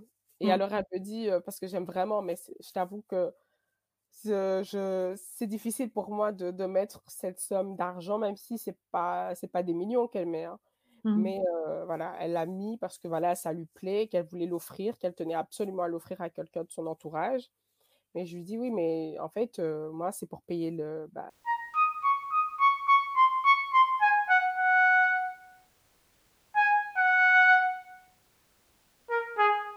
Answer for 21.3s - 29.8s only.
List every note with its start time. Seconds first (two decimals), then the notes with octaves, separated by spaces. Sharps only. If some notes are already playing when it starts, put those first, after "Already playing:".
21.47 A#5
21.75 D#6
22.04 C#6
22.31 D#6
22.60 C#6
22.88 C#6
23.16 C6
23.45 C#6
23.73 C6
24.01 G#5
24.29 F#5
24.58 F#5
26.56 G#5
26.98 F#5
29.10 A#4
29.38 G#4